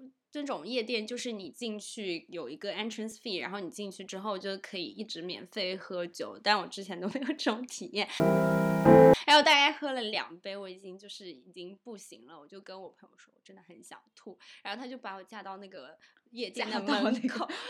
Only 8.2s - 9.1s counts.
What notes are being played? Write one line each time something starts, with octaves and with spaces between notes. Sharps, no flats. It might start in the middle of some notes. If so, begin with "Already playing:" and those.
Already playing: E3 G3 C4 E4 A#4
E3 A3 C4